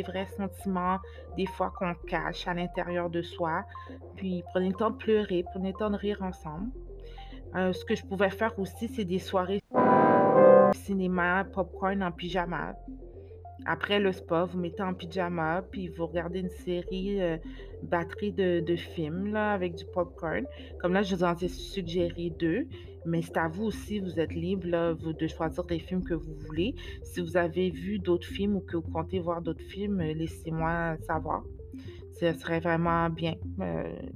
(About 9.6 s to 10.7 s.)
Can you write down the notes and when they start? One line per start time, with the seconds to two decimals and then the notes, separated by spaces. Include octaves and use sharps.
9.74 A#1 G#2 D#3 G3 B3 B4
10.32 C2 B2 G3 B3 C5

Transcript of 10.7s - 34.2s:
cinéma, popcorn en pyjama. Après le spa, vous mettez en pyjama, puis vous regardez une série euh, batterie de, films là, avec du popcorn. Comme là, je vous en ai suggéré deux, mais c'est à vous aussi, vous êtes libre vous, de choisir les films que vous voulez. Si vous avez vu d'autres films ou que vous comptez voir d'autres films, laissez-moi savoir. Ce serait vraiment bien. Euh,